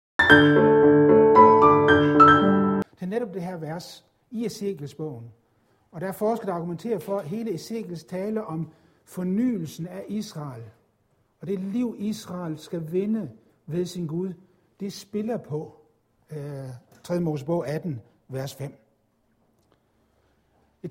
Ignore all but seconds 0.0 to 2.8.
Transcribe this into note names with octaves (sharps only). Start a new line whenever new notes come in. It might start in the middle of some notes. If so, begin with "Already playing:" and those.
A6
D3 G6
A3
D3
A3
A3 B5
D3 D6
D3 G6
D3
E6
G6
G3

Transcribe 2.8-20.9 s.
til netop det her vers i Ezekiels bogen. Og der er forskere, der argumenterer for hele Ezekiels tale om fornyelsen af Israel. Og det liv, Israel skal vinde ved sin Gud, det spiller på øh, 3. Mosebog 18, vers 5. Et